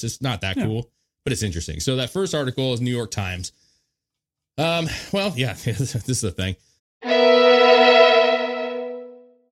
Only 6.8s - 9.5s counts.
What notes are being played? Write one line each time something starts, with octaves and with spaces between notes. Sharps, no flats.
B3 A#4 E5